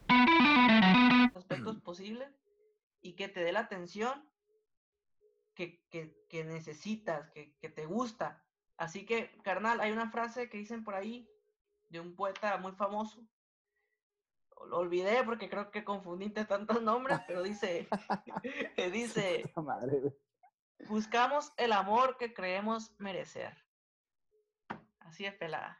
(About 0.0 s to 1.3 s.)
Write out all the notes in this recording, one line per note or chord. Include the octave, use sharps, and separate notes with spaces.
B3
E4
B3
D4
B3
A3
F#3
B3
B3